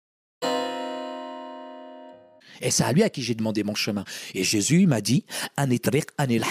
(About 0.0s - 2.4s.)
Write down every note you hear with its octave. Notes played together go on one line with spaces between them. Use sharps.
C4 D#4 F4 B4